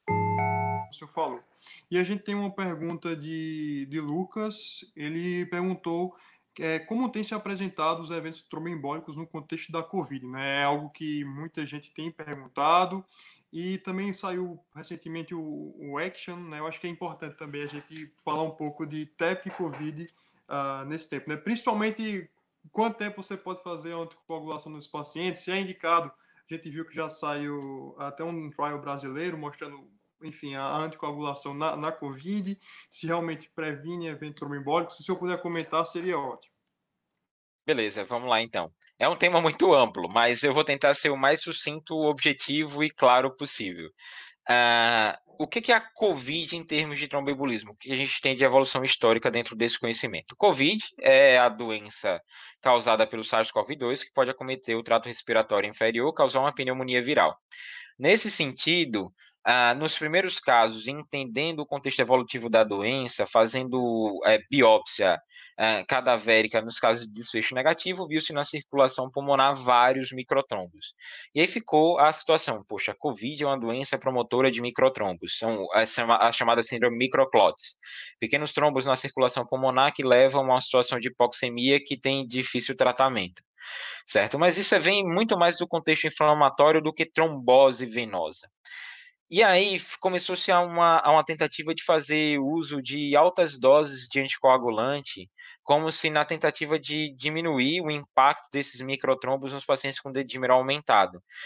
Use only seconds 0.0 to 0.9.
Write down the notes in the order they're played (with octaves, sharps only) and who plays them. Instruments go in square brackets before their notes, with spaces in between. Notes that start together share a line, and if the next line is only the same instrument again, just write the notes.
[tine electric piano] G#2 F3 G#4 [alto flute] A5 [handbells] C7
[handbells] E5 F#5 C#7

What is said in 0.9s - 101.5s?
o senhor falou. E a gente tem uma pergunta de, de Lucas. Ele perguntou é, como tem se apresentado os eventos tromboembólicos no contexto da Covid. Né? É algo que muita gente tem perguntado. E também saiu recentemente o, o Action. Né? Eu acho que é importante também a gente falar um pouco de TEP e Covid uh, nesse tempo. Né? Principalmente quanto tempo você pode fazer a anticoagulação nos pacientes, se é indicado a gente viu que já saiu até um trial brasileiro mostrando, enfim, a anticoagulação na, na Covid, se realmente previne eventos tromboembólicos. Se o senhor puder comentar, seria ótimo. Beleza, vamos lá então. É um tema muito amplo, mas eu vou tentar ser o mais sucinto, objetivo e claro possível. Uh, o que, é a COVID em termos de tromboembolismo? O que a gente tem de evolução histórica dentro desse conhecimento? COVID é a doença causada pelo SARS-CoV-2 que pode acometer o trato respiratório inferior, causar uma pneumonia viral. Nesse sentido, ah, nos primeiros casos, entendendo o contexto evolutivo da doença, fazendo é, biópsia é, cadavérica nos casos de desfecho negativo, viu-se na circulação pulmonar vários microtrombos. E aí ficou a situação, poxa, a COVID é uma doença promotora de microtrombos, são a, a chamada síndrome microclots, pequenos trombos na circulação pulmonar que levam a uma situação de hipoxemia que tem difícil tratamento certo? Mas isso vem muito mais do contexto inflamatório do que trombose venosa. E aí começou-se a uma, a uma tentativa de fazer uso de altas doses de anticoagulante, como se na tentativa de diminuir o impacto desses microtrombos nos pacientes com dedímero aumentado.